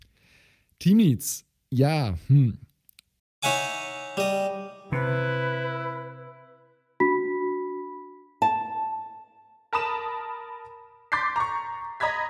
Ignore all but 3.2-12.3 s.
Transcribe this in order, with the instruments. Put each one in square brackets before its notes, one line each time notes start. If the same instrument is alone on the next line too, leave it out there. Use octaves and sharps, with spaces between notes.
[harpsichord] D#4 C#5 E5 F#5 G#5 D6
G3 D#5
[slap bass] C3 [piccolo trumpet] E4 [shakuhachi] B4
[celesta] D4 F#4 B5 B6
[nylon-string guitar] A5
[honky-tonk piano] A#4 A5 B5 D#6 E7
C6 D6 G6 A6 B6 C7
A#5 C#6
D#5 A#5 B5 G#6 B6